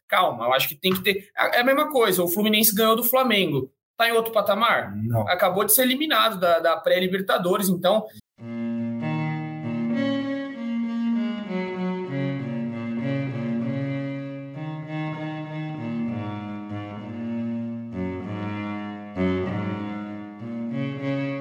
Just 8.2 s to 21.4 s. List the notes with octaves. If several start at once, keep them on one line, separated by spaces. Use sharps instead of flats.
A#2
D#3
A#2
C#4
C#4
A#3
A#3
G#3
F#3
F#3
C#3
A#2
A#2
C#3
A#2
C#3
D#3
D#3
D#3
D#3
A#2
G#2
G#2
A#2
F#2
G#2
F#2
G#2
A#2
C#3
C#3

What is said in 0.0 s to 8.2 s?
Calma, eu acho que tem que ter. É a mesma coisa. O Fluminense ganhou do Flamengo. Está em outro patamar? Não. Acabou de ser eliminado da, da pré-Libertadores, então